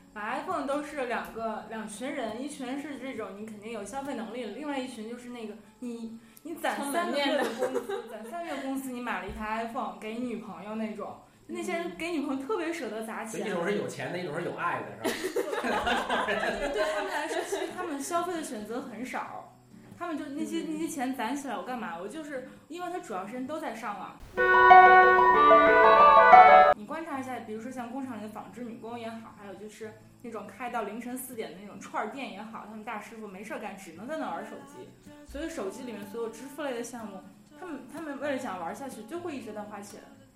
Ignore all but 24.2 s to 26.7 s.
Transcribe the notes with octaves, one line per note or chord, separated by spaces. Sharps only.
F#4 B4
B5
F#5
B4
B4
B5
D4 A4
D4 E5
A4 B4
C#5 A5
D5 A5
C#5
B4 E5
A4 F#5
G#4 D5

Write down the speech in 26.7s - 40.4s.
你观察一下，比如说像工厂里的纺织女工也好，还有就是那种开到凌晨四点的那种串儿店也好，他们大师傅没事儿干，只能在那玩手机。所以手机里面所有支付类的项目，他们他们为了想玩下去，就会一直在花钱。